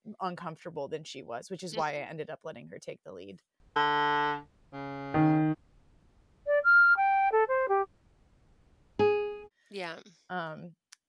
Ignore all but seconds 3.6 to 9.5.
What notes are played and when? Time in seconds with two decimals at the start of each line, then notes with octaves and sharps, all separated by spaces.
3.76 D3
4.73 C#3
5.14 D#3
6.46 D5
6.64 F6
6.96 G5
7.31 A4
7.48 C5
7.68 G4
8.99 G#4